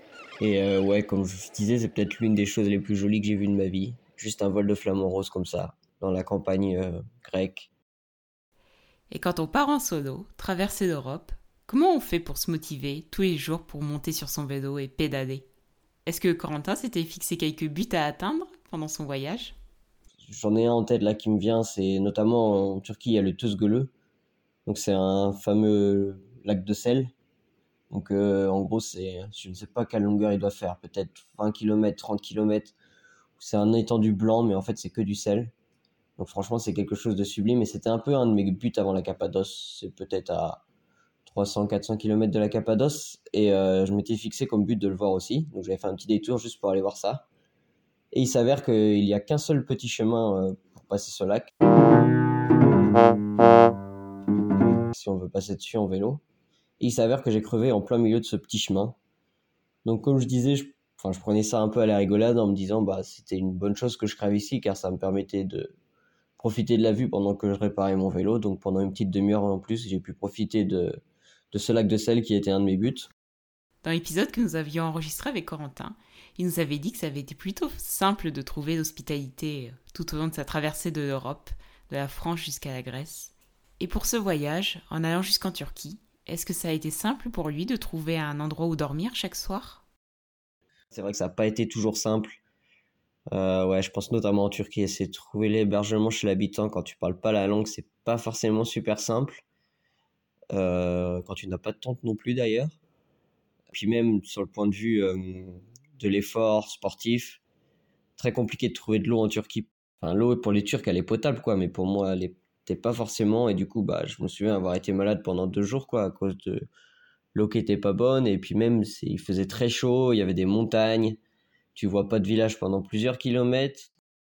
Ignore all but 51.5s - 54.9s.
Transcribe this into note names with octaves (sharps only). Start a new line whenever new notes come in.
A#2 D#3 G3
C#3 E3
B2 D#3
B2 D#3
A#2 C#3
G2 A#2
G#2
A#2
G2 A#2
G#2
G#2
G2
G2 A#2
A#2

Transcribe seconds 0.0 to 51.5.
Et euh, ouais, comme je disais, c'est peut-être l'une des choses les plus jolies que j'ai vues de ma vie. Juste un vol de flamants roses comme ça, dans la campagne euh, grecque et quand on part en solo, traverser l'Europe, comment on fait pour se motiver tous les jours pour monter sur son vélo et pédaler? Est-ce que Corentin s'était fixé quelques buts à atteindre pendant son voyage? J'en ai un en tête là qui me vient, c'est notamment en Turquie, il y a le Tuzgölü. Donc c'est un fameux lac de sel. Donc euh, en gros, c'est je ne sais pas quelle longueur il doit faire, peut-être 20 km, 30 km. C'est un étendu blanc mais en fait c'est que du sel. Donc franchement, c'est quelque chose de sublime et c'était un peu un de mes buts avant la Cappadoce. C'est peut-être à 300-400 km de la Cappadoce et euh, je m'étais fixé comme but de le voir aussi. Donc j'avais fait un petit détour juste pour aller voir ça. Et il s'avère qu'il n'y a qu'un seul petit chemin euh, pour passer ce lac